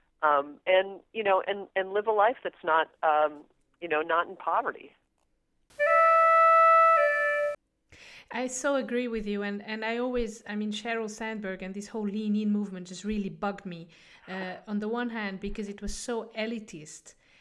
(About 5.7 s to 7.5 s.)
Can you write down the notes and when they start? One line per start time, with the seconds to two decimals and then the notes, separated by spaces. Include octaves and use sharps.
5.80 D5
5.86 E5
6.97 D5